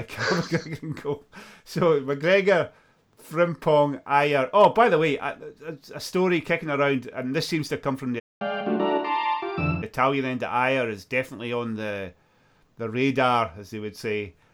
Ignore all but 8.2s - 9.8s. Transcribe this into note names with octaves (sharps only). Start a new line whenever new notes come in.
G#3 D5 F5 G5
G3 A3 D4 F4 F#4
D4 E4 F#4 A4 D5 A#5
A5 A#5 C6 D6
F4 G4 D6
F2 D3 E3 E6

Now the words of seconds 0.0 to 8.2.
Aye, Callum McGregor can go. So McGregor, Frimpong, Ajer. Oh, by the way, a, a, a, story kicking around, and this seems to come from the